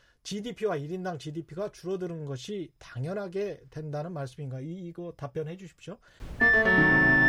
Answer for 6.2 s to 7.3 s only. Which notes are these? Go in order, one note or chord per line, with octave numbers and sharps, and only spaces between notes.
A#3 A6
A3
F#3 A6
D#3
C3
C3